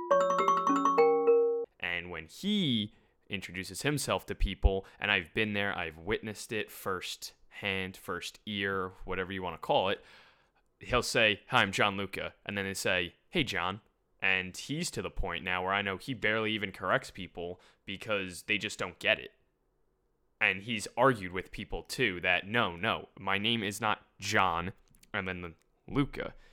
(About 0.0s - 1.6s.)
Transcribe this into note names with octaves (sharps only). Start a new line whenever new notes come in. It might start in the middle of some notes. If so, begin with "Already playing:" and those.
Already playing: F4
C#5 C#6
E6
C#6
G4 E6
C#6
E6
C#4 C#6
E6
C#6
A#4 G5
A#4